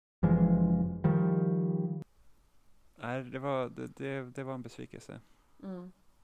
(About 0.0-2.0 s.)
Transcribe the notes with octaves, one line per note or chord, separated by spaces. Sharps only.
F#1 E3 F3 G#3
D#3 F3 G3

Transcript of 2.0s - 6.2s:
Nej, det var, det, det, det var en besvikelse. Mm.